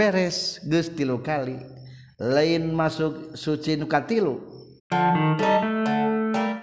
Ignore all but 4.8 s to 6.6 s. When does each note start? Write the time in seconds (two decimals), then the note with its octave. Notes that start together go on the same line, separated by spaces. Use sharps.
4.92 D3 F3
5.15 D#3
5.39 G3 A3 D#4
5.62 A3
5.86 D3
6.34 G3 A#3